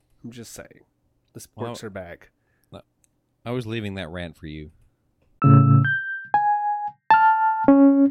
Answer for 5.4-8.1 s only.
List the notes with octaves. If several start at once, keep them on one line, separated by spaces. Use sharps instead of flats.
A2 C#3 E6
G6
G#5
A5 F6
C#4